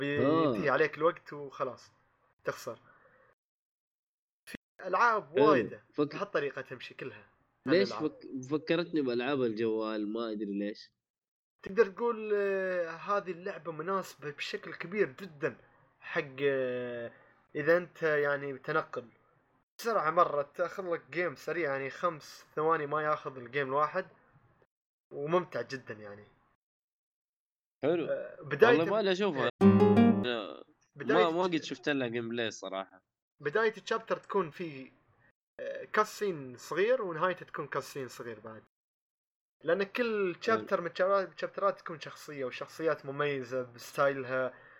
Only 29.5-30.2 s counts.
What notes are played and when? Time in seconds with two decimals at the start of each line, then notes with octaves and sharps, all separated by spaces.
29.61 G#2 G3 G4
29.80 G#4
29.97 A#3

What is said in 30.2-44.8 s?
أنا بداية ما قد شفت لها gameplay الصراحه بداية ال chapter تكون في cutscene صغير ونهايته تكون cutscene صغير بعد. لأن كل chapter من ال chapter ات تكون شخصية وشخصيات مميزة ب style ها